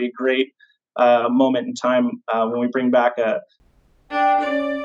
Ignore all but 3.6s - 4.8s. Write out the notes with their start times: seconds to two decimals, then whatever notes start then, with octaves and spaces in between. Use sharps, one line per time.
4.10 D4 G5
4.40 C#4 D5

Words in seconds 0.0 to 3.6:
be a great uh, moment in time uh, when we bring back a